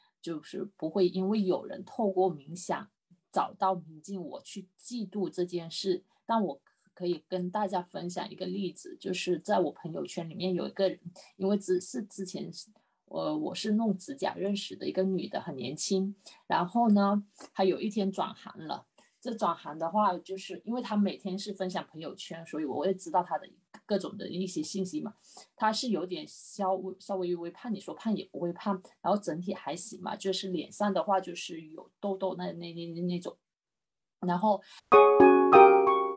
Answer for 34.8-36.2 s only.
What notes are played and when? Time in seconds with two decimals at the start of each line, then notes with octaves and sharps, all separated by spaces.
34.92 G#4 C#5 F#5 C#6 D#6
35.20 C#4 F#4 G#5
35.52 G4 A#4 F5 G5 D#6 E6
35.87 C#6